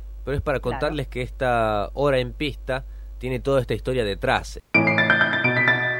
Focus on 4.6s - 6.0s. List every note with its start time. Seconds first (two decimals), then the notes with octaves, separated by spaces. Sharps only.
4.74 A2 E3 D7
4.87 C7
4.98 A6
5.10 G6
5.21 G6
5.33 A6
5.44 B2 D7
5.57 B6
5.68 A6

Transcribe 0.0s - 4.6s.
pero es para contarles que esta hora en pista tiene toda esta historia detrás.